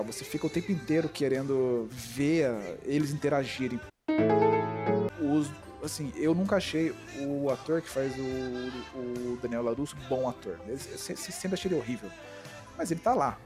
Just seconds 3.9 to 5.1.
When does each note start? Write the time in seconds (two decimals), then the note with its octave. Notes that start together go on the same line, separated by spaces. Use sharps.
4.08 D#4
4.18 A2 E3 A3 E4
4.29 G#4
4.42 A4
4.53 A4
4.86 A2 F#3 A3 G#4